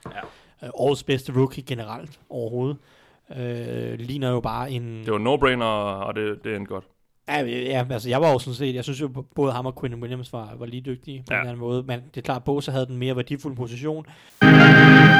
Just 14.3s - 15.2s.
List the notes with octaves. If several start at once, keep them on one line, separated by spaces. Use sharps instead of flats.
C3 D#3 G#3 G5
G5
F5
G5
C3 D#3 G#3 G5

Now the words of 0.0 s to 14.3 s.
Ja. Øh, årets bedste rookie generelt overhovedet. Øh, ligner jo bare en... Det var no-brainer, og det, det endte godt. Ja, ja, altså jeg var jo sådan set, jeg synes jo både ham og Quinn Williams var, var lige dygtige på Ja. en eller anden måde, men det er klart, Bosa havde den mere værdifulde position,